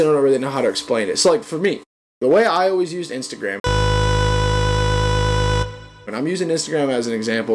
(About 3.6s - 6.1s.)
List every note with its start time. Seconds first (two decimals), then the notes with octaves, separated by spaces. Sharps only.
3.64 G#1 B4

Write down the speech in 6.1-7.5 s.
and I'm using Instagram as an example